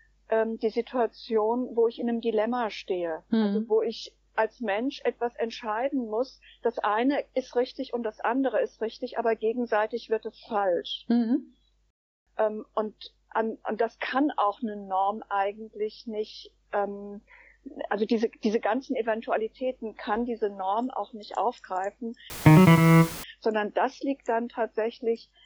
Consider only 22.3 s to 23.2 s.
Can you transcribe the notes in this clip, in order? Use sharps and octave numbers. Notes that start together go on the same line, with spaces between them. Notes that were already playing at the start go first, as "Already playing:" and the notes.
D#3
F#3
E3
E3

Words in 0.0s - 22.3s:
ähm, die Situation, wo ich in einem Dilemma stehe, mhm. also wo ich als Mensch etwas entscheiden muss. Das eine ist richtig und das andere ist richtig, aber gegenseitig wird es falsch. Mhm. Ähm, und, an, und das kann auch eine Norm eigentlich nicht ähm, also diese, diese ganzen Eventualitäten kann diese Norm auch nicht aufgreifen,